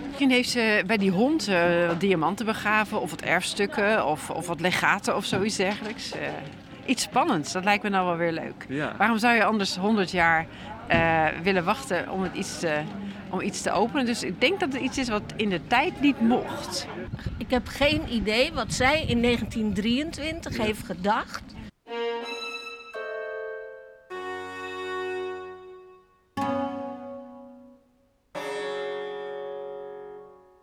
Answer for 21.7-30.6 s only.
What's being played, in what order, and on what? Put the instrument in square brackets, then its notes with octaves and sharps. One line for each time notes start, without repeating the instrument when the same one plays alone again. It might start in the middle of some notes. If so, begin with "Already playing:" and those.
[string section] A#3
E6
[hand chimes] A4 C5 D#5 E5 C#6 G6
[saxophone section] F#2 F#4
[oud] B3 C#4
[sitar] C#3 F#3 D4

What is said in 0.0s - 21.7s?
Misschien heeft ze bij die hond wat diamanten begraven. Of wat erfstukken. Of, of wat legaten of zoiets dergelijks. Eh, iets spannends. Dat lijkt me nou wel weer leuk. Ja. Waarom zou je anders 100 jaar eh, willen wachten om, het iets te, om iets te openen? Dus ik denk dat het iets is wat in de tijd niet mocht. Ik heb geen idee wat zij in 1923 heeft gedacht